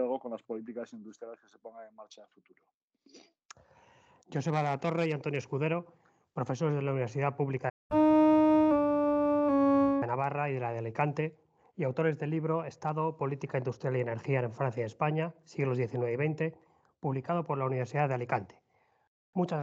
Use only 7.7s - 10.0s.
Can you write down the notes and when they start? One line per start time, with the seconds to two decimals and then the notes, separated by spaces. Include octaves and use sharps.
7.92 D#4
8.71 D4
9.48 C#4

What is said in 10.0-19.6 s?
de Navarra y de la de Alicante, y autores del libro Estado, Política Industrial y Energía en Francia y España, siglos XIX y XX, publicado por la Universidad de Alicante. Muchas